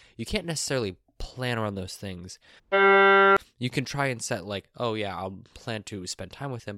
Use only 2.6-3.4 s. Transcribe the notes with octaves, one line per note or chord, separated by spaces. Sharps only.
G3